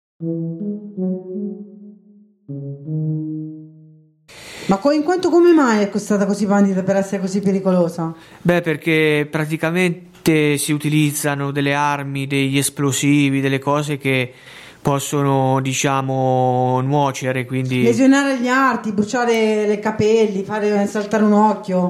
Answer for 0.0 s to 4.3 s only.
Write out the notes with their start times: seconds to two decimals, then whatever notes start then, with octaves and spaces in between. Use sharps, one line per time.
0.22 E3
0.60 G#3
0.97 F#3
1.35 G#3
2.49 C#3
2.86 D#3